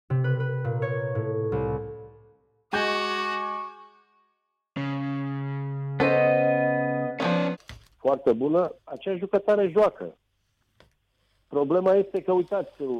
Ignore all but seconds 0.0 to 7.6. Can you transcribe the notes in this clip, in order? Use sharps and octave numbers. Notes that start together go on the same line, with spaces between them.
C3
B4
B4
A#2
C#5
A2
C2
G#3 F#4 G#5 C#6 D6 G6
C#3
B3 C#4 A4 C5 D#5
F3 F#3 B3 C#4 D5